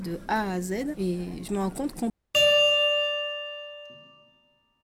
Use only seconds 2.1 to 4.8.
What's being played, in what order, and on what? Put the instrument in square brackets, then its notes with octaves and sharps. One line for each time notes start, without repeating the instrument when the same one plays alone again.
[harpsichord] D5 [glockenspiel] F7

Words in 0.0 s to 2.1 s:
de A à Z et je me rends compte qu'on